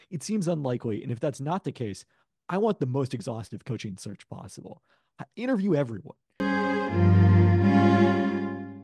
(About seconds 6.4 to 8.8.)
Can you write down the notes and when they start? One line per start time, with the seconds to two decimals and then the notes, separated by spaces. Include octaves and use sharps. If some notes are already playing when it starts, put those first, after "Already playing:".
Already playing: G3 C#4 G#4 C5
6.90 G2 F3 A#3 F4
7.61 G#2 G3 C#4 F4